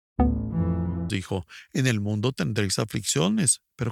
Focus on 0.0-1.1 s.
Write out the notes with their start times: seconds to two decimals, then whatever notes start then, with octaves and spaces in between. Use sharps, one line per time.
0.19 A1 D2 B3
0.50 F2 E3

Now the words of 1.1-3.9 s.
dijo. En el mundo tendréis aflicciones, pero